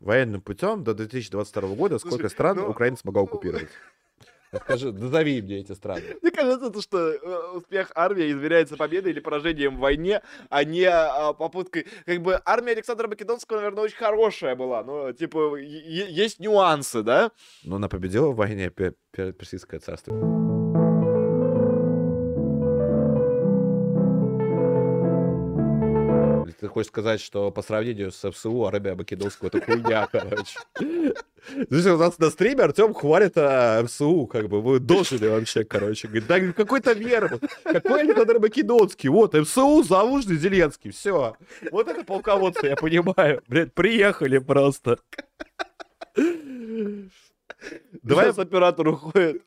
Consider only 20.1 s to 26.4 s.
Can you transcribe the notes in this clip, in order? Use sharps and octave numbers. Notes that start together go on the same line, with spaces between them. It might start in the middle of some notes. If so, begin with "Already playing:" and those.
Already playing: A2 A4
E3 A3
A2
E3 A3
A2 B4
A4
E3 B3
C5
A2 B4
E3 B3
E2
D3 A3 C4 E4
E2 B4
D5
D3 A3 C4 E4
C5
C3 B4
E3 G3 C4
C3
E3 G3 C4
C3 A4
A4
F3 C4 E4
B4
C3 A4
F3 C4 E4
D2
D3 A3 E4
D2 A4
A4
D3 A3 E4 B4
C5